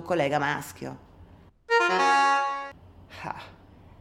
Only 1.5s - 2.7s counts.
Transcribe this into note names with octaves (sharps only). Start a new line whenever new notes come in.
A#4
F4
F#3
C#4